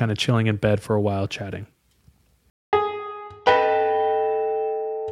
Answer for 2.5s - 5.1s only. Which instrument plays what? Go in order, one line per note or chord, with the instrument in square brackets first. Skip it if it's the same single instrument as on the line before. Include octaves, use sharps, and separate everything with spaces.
[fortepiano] G#4
[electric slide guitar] A4 D#5 G5 [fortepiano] B4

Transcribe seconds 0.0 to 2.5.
kind of chilling in bed for a while chatting.